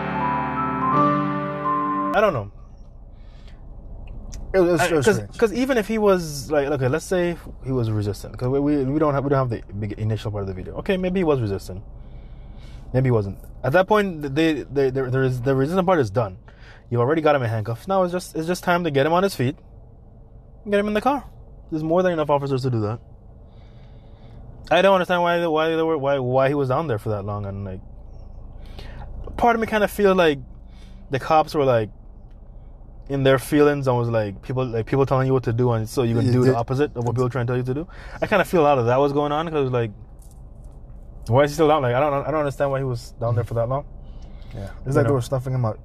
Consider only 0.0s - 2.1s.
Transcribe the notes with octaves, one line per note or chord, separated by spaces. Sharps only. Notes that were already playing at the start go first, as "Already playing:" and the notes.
Already playing: D2 C3 F#3 C4 G4 A5
A5
B5
E6
C6
D3 G3 D4 D6
C6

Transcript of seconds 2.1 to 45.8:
I don't know. It was, it was strange. Because even if he was like, okay, let's say he was resistant, because we, we we don't have we don't have the big initial part of the video. Okay, maybe he was resistant. Maybe he wasn't. At that point, they, they, there there is the resistant part is done. You already got him in handcuffs. Now it's just it's just time to get him on his feet, and get him in the car. There's more than enough officers to do that. I don't understand why why they were why why he was down there for that long and like. Part of me kind of feel like the cops were like in their feelings and was like people like people telling you what to do and so you can do the opposite of what people are trying to tell you to do. I kind of feel a lot of that was going on because like, why is he still down? Like I don't I don't understand why he was down there for that long. Yeah, it's You like they were snuffing him out.